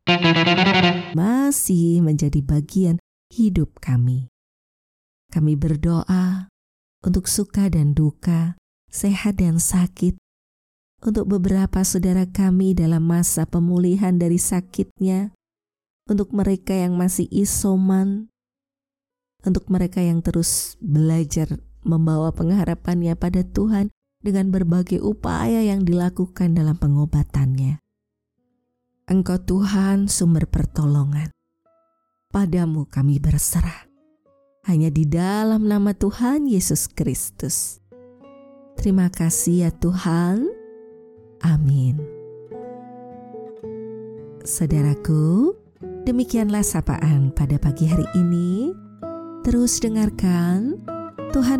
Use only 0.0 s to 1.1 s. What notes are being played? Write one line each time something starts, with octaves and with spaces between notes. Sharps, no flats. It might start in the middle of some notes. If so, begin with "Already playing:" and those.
F3
E3
E3
F3
F#3
G3
F#3
F3